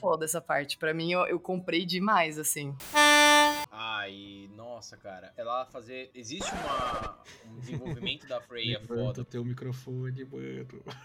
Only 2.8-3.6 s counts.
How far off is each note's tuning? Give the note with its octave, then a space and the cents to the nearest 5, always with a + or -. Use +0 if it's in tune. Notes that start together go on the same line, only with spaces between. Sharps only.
D4 +10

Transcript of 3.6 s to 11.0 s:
Ai, nossa, cara. Ela fazer. Existe uma, um desenvolvimento da Freya Levanta foda. o teu microfone, mano.